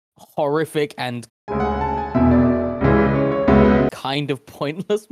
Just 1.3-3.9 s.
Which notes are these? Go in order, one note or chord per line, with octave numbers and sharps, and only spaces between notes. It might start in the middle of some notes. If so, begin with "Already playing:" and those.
D2 C#3 G#3 G#5
F#5
G#5
A5
G#5
E1 E2 B2 E5
D5
C#2 C#3 E3 G#3
C#5
C#5
C#2 B2 G#3 B3 E5
F#5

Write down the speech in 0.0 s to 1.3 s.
horrific and